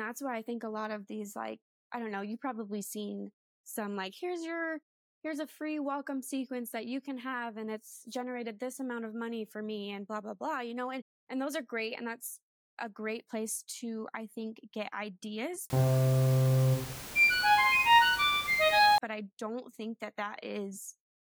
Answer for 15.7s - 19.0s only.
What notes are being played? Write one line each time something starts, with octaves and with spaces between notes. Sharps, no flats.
C3
D7
F#6
G#5
C6
D#7
A#5
F#6
D6
C7
D#5
G#5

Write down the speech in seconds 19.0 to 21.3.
but I don't think that that is